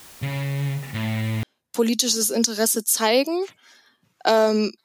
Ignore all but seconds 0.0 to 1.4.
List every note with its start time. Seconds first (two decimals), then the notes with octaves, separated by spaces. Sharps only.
0.22 C#3
0.94 A2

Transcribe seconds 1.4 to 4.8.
politisches Interesse zeigen, ähm,